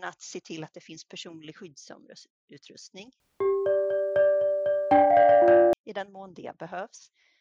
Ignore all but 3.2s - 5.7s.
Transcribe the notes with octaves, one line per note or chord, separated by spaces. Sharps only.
G4
D5
D5
D5
D5
D5
D4 D5 G5
F5
D5
D5
F4
D5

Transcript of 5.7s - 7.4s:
i den mån det behövs.